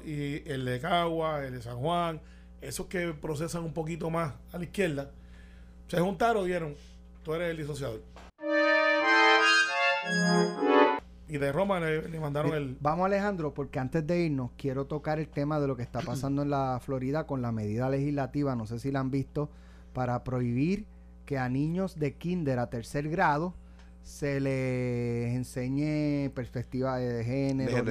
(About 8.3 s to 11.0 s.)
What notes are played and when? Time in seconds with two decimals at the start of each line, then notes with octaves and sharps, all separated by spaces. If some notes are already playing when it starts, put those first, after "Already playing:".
8.41 D#4 D5
9.00 E4 A4 D#5 G5 C6
9.39 D#6 F6 G6 G#6
9.68 C#5 F5 A5
10.04 F3 G#3 G#6
10.57 C#4 D4 F#4 G#4 A4 B4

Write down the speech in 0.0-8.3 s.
Y el de Cagua, el de San Juan, esos que procesan un poquito más a la izquierda, se juntaron y dieron, tú eres el disociador.